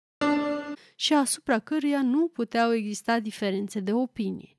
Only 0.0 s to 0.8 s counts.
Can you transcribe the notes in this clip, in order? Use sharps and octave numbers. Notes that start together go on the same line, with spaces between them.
D4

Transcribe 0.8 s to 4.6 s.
și asupra căruia nu puteau exista diferențe de opinie.